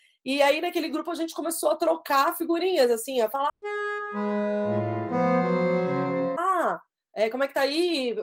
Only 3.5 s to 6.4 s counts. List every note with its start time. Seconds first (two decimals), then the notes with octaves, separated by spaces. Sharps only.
3.64 G#4
4.14 G#3 B4
4.66 A2 F4
5.11 F3 B3 C5
5.42 F#3
5.86 C#3 C5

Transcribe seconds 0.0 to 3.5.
E aí, naquele grupo, a gente começou a trocar figurinhas, assim, a falar.